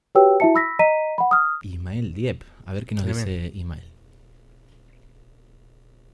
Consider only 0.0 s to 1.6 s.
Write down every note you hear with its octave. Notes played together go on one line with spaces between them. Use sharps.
F#4 G4 B4 C#5 G5 E6
E4 F#4 E5 A5 C#7
B5 E6 A#6 B6
D#5 A#5 B6 D#7
F#5 B5
D#6 F6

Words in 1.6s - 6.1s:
Ismael Diep. A ver qué nos Tremendo. dice Ismael.